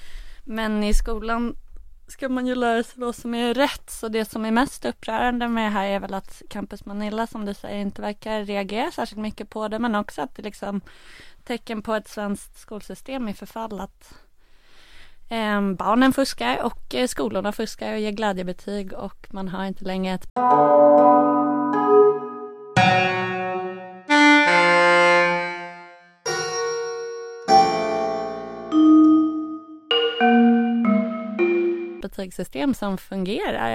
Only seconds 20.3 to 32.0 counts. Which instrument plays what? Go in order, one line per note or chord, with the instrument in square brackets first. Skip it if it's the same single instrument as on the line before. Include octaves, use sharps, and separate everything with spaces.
[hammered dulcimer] B3
D3
B3
G#4
[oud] F#3
[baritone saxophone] D4
F3
[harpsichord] F#4 A#4
A#1 A3 G5
[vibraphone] D#4
[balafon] A#4
A#3
G#3
F4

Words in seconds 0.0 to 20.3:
Men i skolan ska man ju lära sig vad som är rätt. Så det som är mest upprörande med det här är väl att Campus Manilla som du säger inte verkar reagera särskilt mycket på det. Men också att det liksom tecken på ett svenskt skolsystem i förfall. Att barnen fuskar och eh, skolorna fuskar och ger glädjebetyg och man har inte längre ett